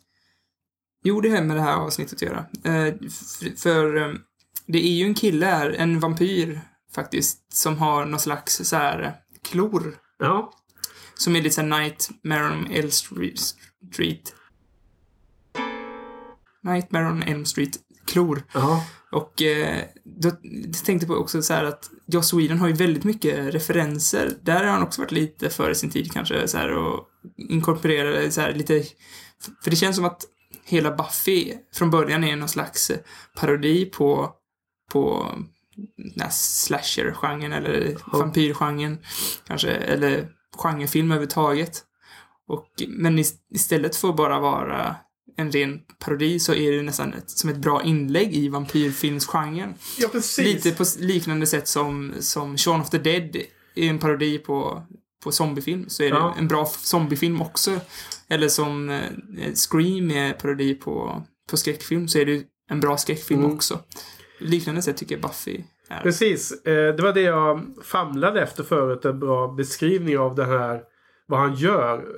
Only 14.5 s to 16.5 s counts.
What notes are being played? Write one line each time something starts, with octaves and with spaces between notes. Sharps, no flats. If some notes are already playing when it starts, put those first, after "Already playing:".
A#3 C4 C#4 A4 B4